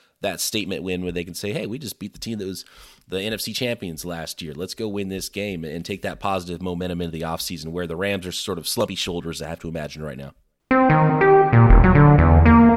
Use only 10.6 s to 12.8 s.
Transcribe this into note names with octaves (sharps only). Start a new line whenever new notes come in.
C4
D#3
G4
A#2
E1
F#3
D3
E2
A#3